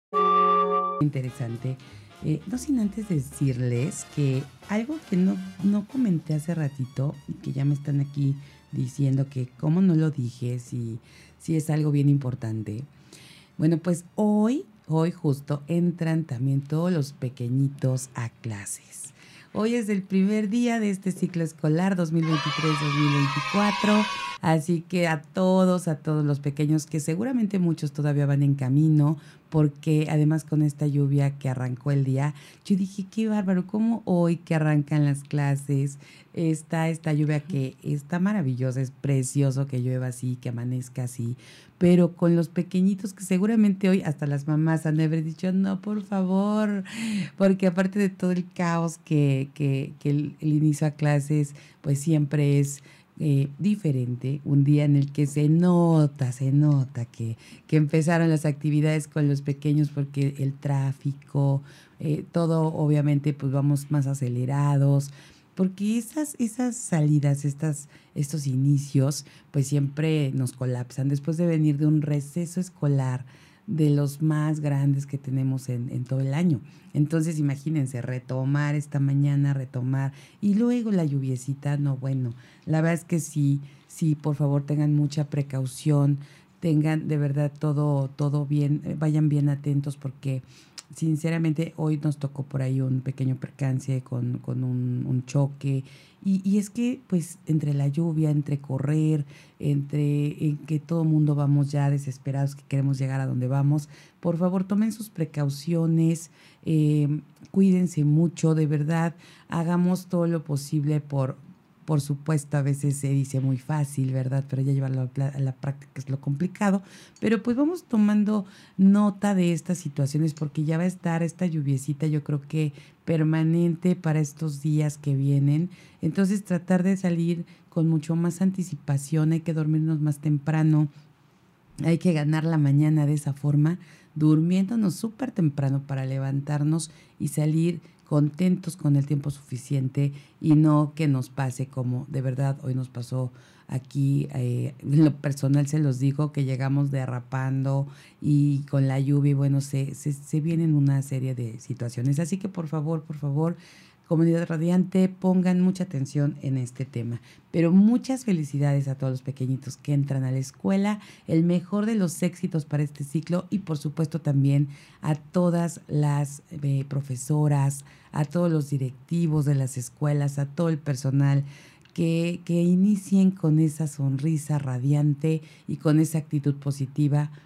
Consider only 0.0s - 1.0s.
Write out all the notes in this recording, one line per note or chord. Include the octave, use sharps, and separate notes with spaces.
F#3 G#4 D6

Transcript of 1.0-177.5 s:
interesante. Eh, no sin antes decirles que algo que no, no comenté hace ratito y que ya me están aquí diciendo que cómo no lo dije, si, si es algo bien importante. Bueno, pues hoy Hoy justo entran también todos los pequeñitos a clases. Hoy es el primer día de este ciclo escolar 2023-2024. Así que a todos, a todos los pequeños, que seguramente muchos todavía van en camino, porque además con esta lluvia que arrancó el día, yo dije, qué bárbaro, ¿cómo hoy que arrancan las clases está esta lluvia que está maravillosa, es precioso que llueva así, que amanezca así, pero con los pequeñitos que seguramente hoy hasta las mamás han de haber dicho, no, por favor, porque aparte de todo el caos que, que, que el inicio a clases, pues siempre es eh, diferente, un día en el que se nota, se nota que, que, empezaron las actividades con los pequeños porque el tráfico, eh, todo obviamente pues vamos más acelerados, porque esas, esas salidas, estas, estos inicios pues siempre nos colapsan. Después de venir de un receso escolar de los más grandes que tenemos en, todo el año. Entonces, imagínense, retomar esta mañana, retomar, y luego la lluviecita, no, bueno, la verdad es que sí, sí, por favor tengan mucha precaución, tengan de verdad todo, todo bien, eh, vayan bien atentos porque sinceramente hoy nos tocó por ahí un pequeño percance con, con un, un, choque. Y, y, es que pues entre la lluvia, entre correr, entre en que todo el mundo vamos ya desesperados que queremos llegar a donde vamos, por favor tomen sus precauciones, eh, cuídense mucho, de verdad, hagamos todo lo posible por, por supuesto, a veces se dice muy fácil, ¿verdad? Pero ya llevarlo a la, práctica es lo complicado. Pero pues vamos tomando nota de estas situaciones porque ya va a estar esta lluviecita, yo creo que permanente para estos días que vienen. Entonces tratar de salir con mucho más anticipación, hay que dormirnos más temprano, hay que ganar la mañana de esa forma, durmiéndonos súper temprano para levantarnos y salir contentos con el tiempo suficiente y no que nos pase como de verdad hoy nos pasó aquí, eh, en lo personal se los digo, que llegamos derrapando y con la lluvia, bueno, se, se, se vienen una serie de situaciones. Así que por favor, por favor, Comunidad Radiante, pongan mucha atención en este tema. Pero muchas felicidades a todos los pequeñitos que entran a la escuela, el mejor de los éxitos para este ciclo y por supuesto también a todas las eh, profesoras, a todos los directivos de las escuelas, a todo el personal. Que, que inicien con esa sonrisa radiante y con esa actitud positiva